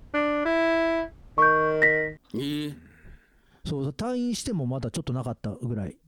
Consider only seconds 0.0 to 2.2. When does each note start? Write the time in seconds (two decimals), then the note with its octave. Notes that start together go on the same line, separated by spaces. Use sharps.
0.14 D4
0.45 E4
1.38 D#3 C#6 G6
1.82 A#6 B6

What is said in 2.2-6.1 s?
ええそう退院してもまだちょっとなかったぐらい。